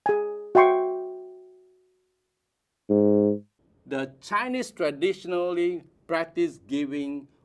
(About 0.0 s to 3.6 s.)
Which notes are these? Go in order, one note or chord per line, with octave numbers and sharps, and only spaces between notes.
G#4 G#5
F#4 E5 G5 C6 C#6
G#2